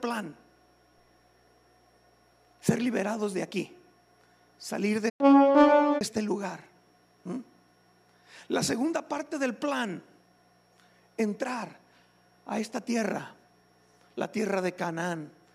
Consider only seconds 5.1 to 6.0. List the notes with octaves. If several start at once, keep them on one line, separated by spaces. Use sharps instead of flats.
C#4
D4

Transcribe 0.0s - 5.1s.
plan. Ser liberados de aquí, salir de